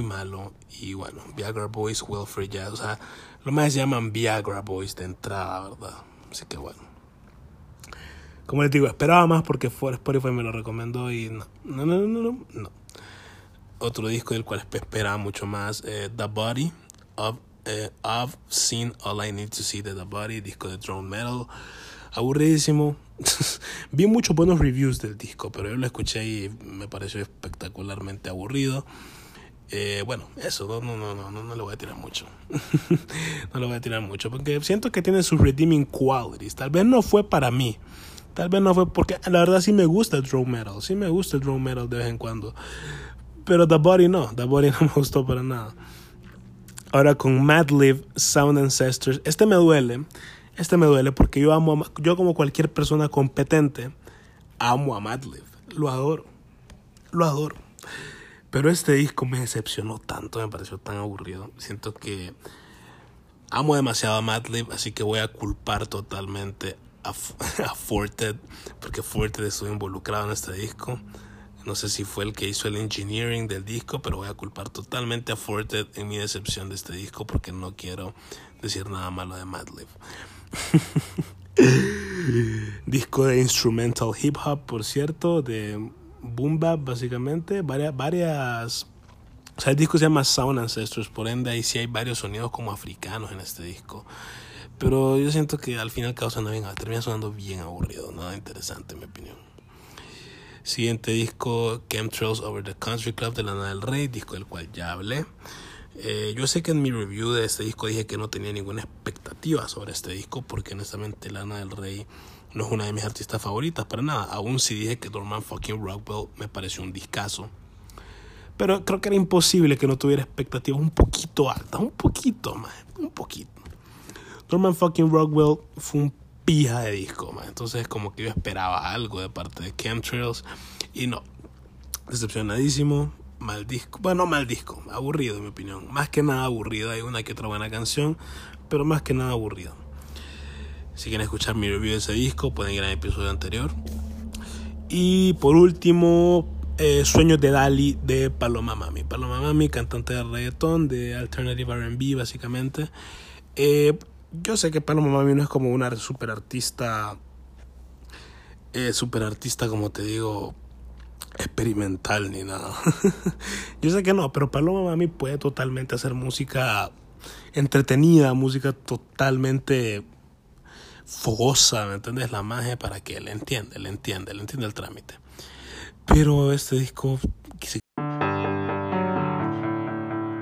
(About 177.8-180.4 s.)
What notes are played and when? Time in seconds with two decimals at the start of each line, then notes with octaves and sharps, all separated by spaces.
177.98 D3
178.21 G2
178.44 G2
178.69 G2
178.92 F#3
179.16 D3
179.40 A2
179.63 A2
179.87 A2
180.11 A2